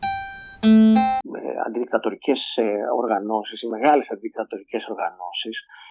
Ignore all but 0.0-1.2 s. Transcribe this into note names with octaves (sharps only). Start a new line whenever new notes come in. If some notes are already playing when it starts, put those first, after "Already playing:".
G5
A3
C4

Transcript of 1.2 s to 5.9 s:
αντιδικτατορικές ε, οργανώσεις, οι μεγάλες αντιδικτατορικές οργανώσεις,